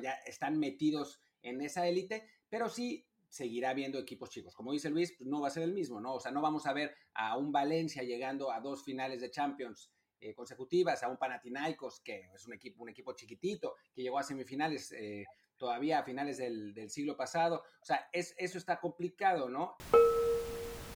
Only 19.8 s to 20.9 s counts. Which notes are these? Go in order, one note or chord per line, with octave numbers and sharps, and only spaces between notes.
A#4